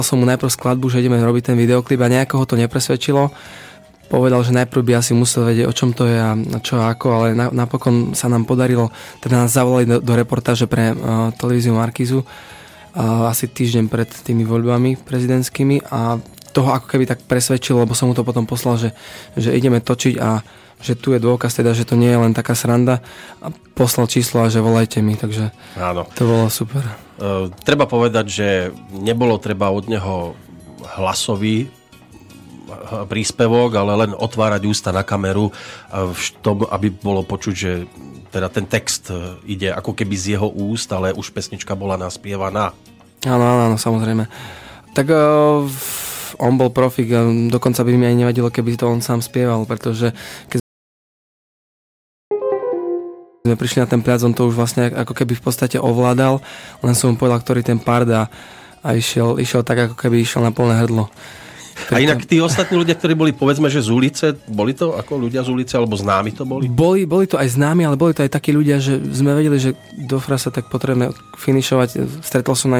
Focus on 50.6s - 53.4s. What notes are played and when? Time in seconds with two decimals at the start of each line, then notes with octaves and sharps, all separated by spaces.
52.31 G#4
52.42 C5
52.52 G4
52.62 B4
52.73 F4